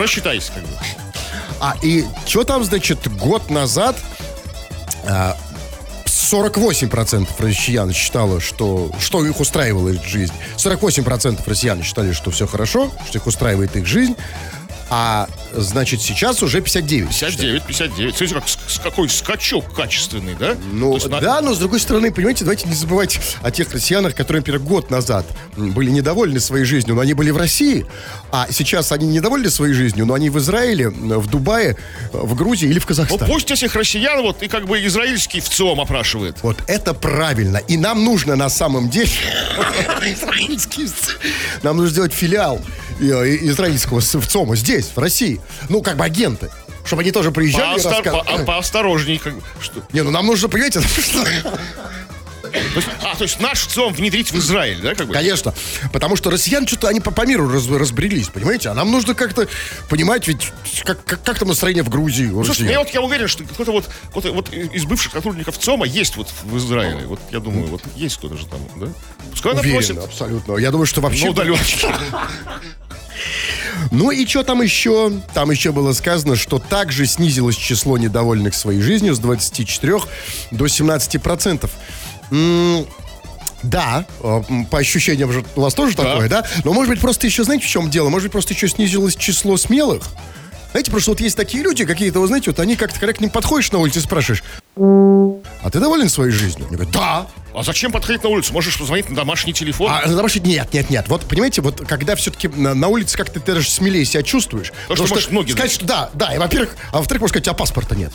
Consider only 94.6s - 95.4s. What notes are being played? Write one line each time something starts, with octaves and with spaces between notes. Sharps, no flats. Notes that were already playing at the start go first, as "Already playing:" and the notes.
G3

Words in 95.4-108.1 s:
а ты доволен своей жизнью? Они говорят, да. А зачем подходить на улицу? Можешь позвонить на домашний телефон. А на домашний- нет, нет, нет. Вот понимаете, вот когда все-таки на, на улице как-то ты даже смелее себя чувствуешь. что можешь ноги сказать, что да, да, и во-первых, а во-вторых, можно сказать, а паспорта нет.